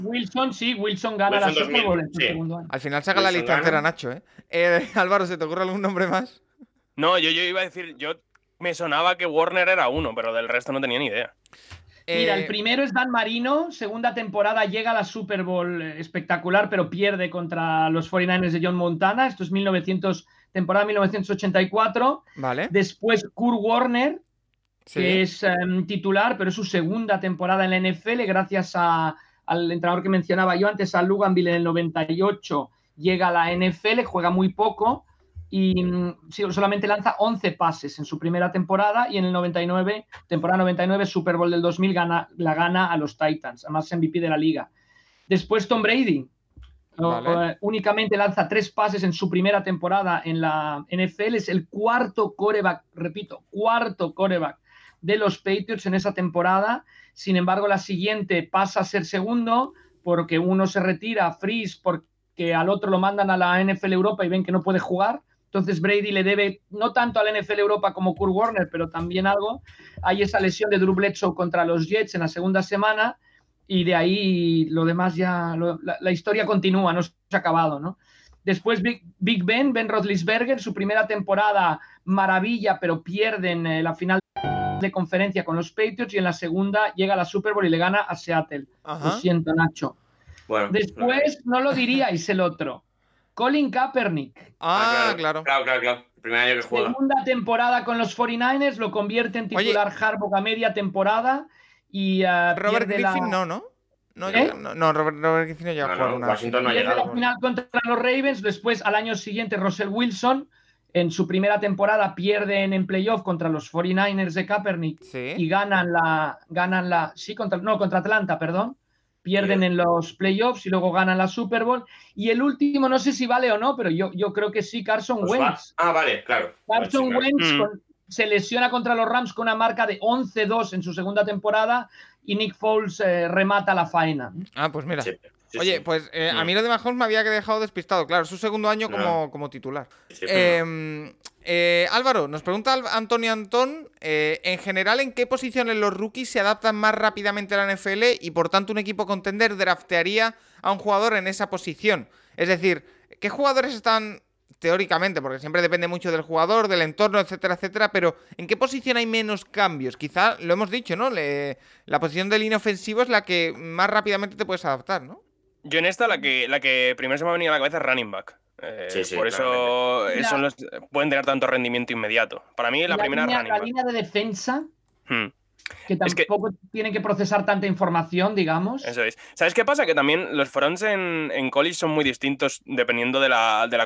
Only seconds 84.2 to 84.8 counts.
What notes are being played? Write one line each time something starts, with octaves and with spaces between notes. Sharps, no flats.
G5
G1 F#5